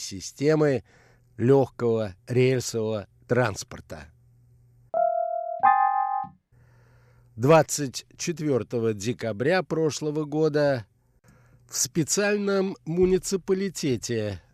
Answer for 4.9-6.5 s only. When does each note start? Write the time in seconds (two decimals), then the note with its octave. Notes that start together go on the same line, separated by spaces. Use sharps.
4.94 E5 F5
5.63 G5 G#5 C6 D#6 A6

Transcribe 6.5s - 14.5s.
24 декабря прошлого года в специальном муниципалитете